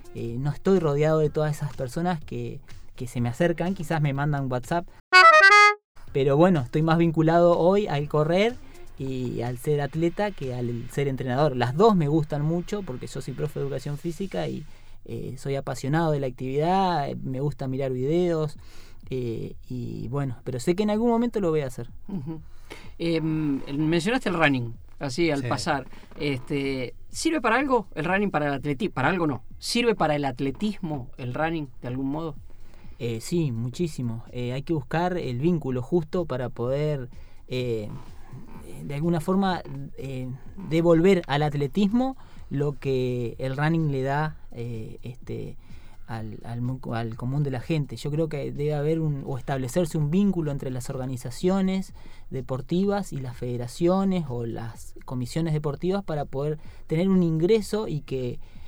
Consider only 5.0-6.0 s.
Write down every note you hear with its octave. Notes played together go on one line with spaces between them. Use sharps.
F#4
E5
D#5
G4
G#4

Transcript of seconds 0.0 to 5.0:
eh, no estoy rodeado de todas esas personas que, que se me acercan quizás me mandan WhatsApp